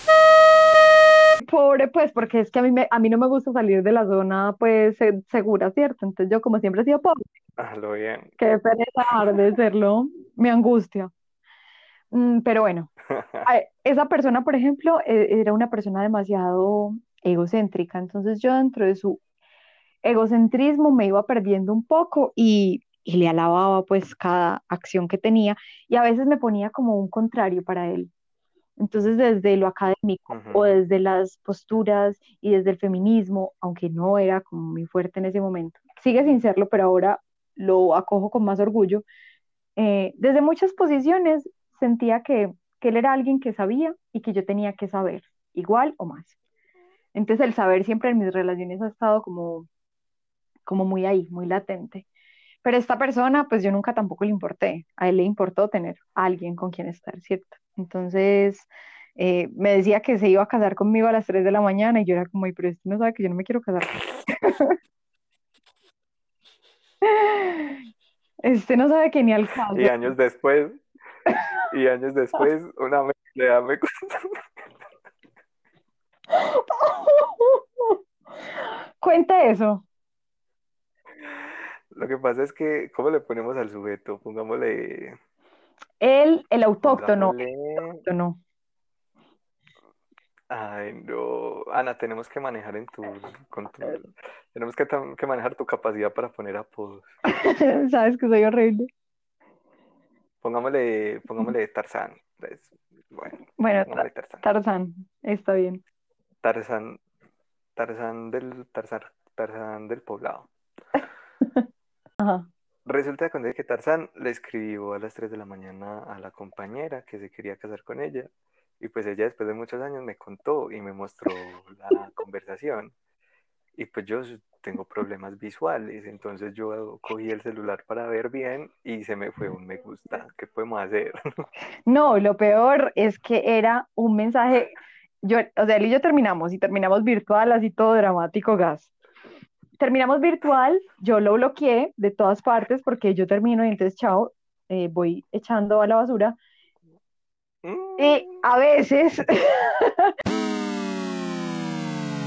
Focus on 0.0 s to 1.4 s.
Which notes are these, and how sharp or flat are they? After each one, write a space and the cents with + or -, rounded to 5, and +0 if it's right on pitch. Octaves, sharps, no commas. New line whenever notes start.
D#5 +30
D#5 +15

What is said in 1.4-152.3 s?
pobre, pues, porque es que a mí, me, a mí no me gusta salir de la zona, pues, se- segura, ¿cierto? Entonces yo como siempre he sido pobre, Ah, lo bien. qué pereza de serlo, me angustia. Mm, pero bueno, esa persona, por ejemplo, e- era una persona demasiado egocéntrica, entonces yo dentro de su egocentrismo me iba perdiendo un poco y, y le alababa pues cada acción que tenía y a veces me ponía como un contrario para él. Entonces desde lo académico o desde las posturas y desde el feminismo, aunque no era como muy fuerte en ese momento, sigue sin serlo, pero ahora lo acojo con más orgullo, eh, desde muchas posiciones sentía que, que él era alguien que sabía y que yo tenía que saber, igual o más. Entonces el saber siempre en mis relaciones ha estado como, como muy ahí, muy latente. Pero esta persona, pues yo nunca tampoco le importé. A él le importó tener a alguien con quien estar, ¿cierto? Entonces, eh, me decía que se iba a casar conmigo a las 3 de la mañana y yo era como, "Ay, pero este no sabe que yo no me quiero casar. Este no sabe que ni al caso. Y años después, y años después, una melodía me Cuente eso. Lo que pasa es que, ¿cómo le ponemos al sujeto? Pongámosle, Él, el autóctono, pongámosle, autóctono. Ay, no. Ana, tenemos que manejar en tu, con tu, tenemos que, que manejar tu capacidad para poner apodos. Sabes que soy horrible. Pongámosle, pongámosle Tarzán. Bueno, Bueno, Tar- Tarzán. Tarzán, está bien. Tarzán, Tarzán del, Tarzán, Tarzán del poblado. Ajá. Resulta que cuando que Tarzán le escribió a las 3 de la mañana a la compañera que se quería casar con ella. Y pues ella después de muchos años me contó y me mostró la conversación. Y pues yo tengo problemas visuales, entonces yo cogí el celular para ver bien y se me fue un me gusta. ¿Qué podemos hacer? No, lo peor es que era un mensaje. Yo, o sea, él y yo terminamos y terminamos virtual, así todo dramático, gas. Terminamos virtual, yo lo bloqueé de todas partes porque yo termino y entonces, chao, eh, voy echando a la basura. Y Mm, a veces,